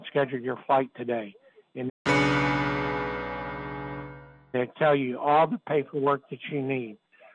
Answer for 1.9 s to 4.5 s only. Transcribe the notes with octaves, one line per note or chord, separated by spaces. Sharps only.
B1 C#3 D4 B4 C#7